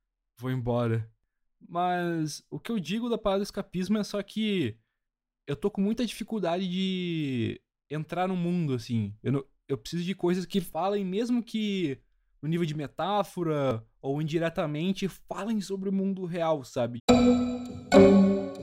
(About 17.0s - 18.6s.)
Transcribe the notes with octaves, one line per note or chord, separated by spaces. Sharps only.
B3 E5 G5
G3 C#4 F#5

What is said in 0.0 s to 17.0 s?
vou embora. Mas o que eu digo da parada do escapismo é só que eu tô com muita dificuldade de entrar no mundo, assim. Eu, não, eu preciso de coisas que falem, mesmo que no nível de metáfora ou indiretamente, falem sobre o mundo real, sabe?